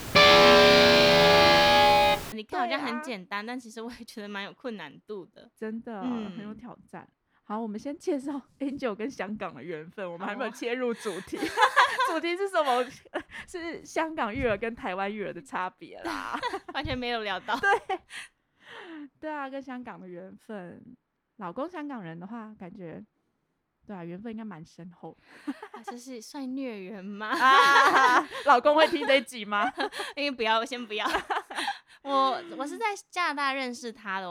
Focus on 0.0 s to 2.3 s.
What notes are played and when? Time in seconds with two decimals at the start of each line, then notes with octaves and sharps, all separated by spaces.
0.16 G#4 D5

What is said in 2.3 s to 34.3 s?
你看好像很简单，但其实我也觉得蛮有困难度的。真的、嗯很有挑战。好，我们先介绍 Angel 跟香港的缘分，我们还没有切入主题。主题是什么？是香港育儿跟台湾育儿的差别啦。完全没有聊到。对对啊，跟香港的缘分，老公香港人的话，感觉对啊，缘分应该蛮深厚啊这是算孽缘吗？啊。老公会听这一集吗？因为不要，先不要。我我是在加拿大认识他的。